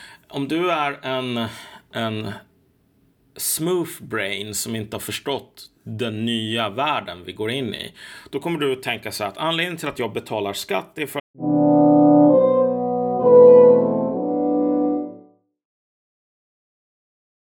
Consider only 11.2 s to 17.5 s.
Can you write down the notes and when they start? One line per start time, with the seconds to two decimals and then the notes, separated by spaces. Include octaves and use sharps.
11.38 C3 E3 B3 D4
12.28 B2 F#3 B3 C5
13.19 E2 B2 A3 C4 B4
14.09 A2 F#3 B3 D4